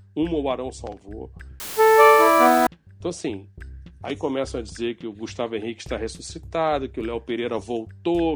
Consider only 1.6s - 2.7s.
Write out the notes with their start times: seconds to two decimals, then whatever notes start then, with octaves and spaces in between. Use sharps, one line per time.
1.78 A4
1.99 D5
2.19 E4
2.40 B3